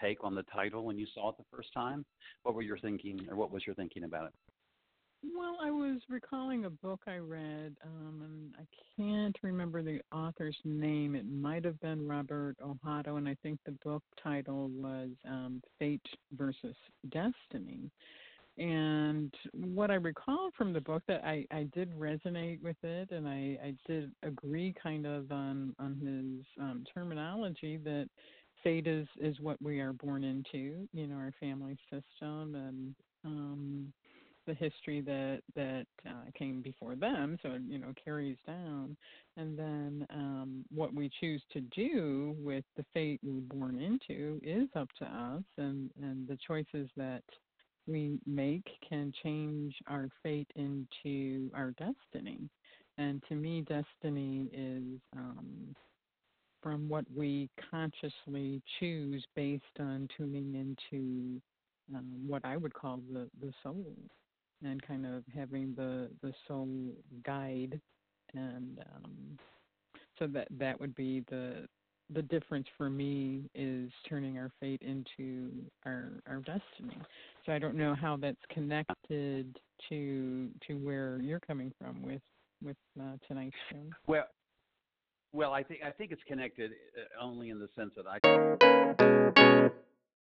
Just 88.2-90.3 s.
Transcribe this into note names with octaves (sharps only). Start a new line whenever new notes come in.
D#3 A#3 C#4 C#5
D#3 A#3 C#4 B4
B2 G#3 C#4
B2 G#3 C#4 C#5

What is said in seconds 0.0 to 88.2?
take on the title when you saw it the first time. What were your thinking, or what was your thinking about it? Well, I was recalling a book I read, um, and I can't remember the author's name. It might have been Robert Ohotto, and I think the book title was um, Fate versus Destiny. And what I recall from the book that I, I did resonate with it, and I, I did agree kind of on on his um, terminology that fate is is what we are born into, you know, our family system and um, the history that that uh, came before them, so you know carries down, and then um, what we choose to do with the fate we're born into is up to us, and and the choices that we make can change our fate into our destiny. And to me, destiny is um, from what we consciously choose based on tuning into um, what I would call the, the soul and kind of having the, the soul guide. And um, so that, that would be the, the difference for me is turning our fate into our our destiny. So I don't know how that's connected to to where you're coming from with with uh, tonight's show. Well, well, I think I think it's connected uh, only in the sense that I